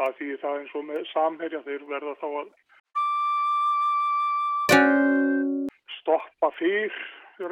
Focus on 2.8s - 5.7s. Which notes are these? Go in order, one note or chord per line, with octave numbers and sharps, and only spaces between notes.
D6
C#4 F#4 C5 D5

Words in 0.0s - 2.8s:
það þýðir það eins og með samherja þeir verða þá að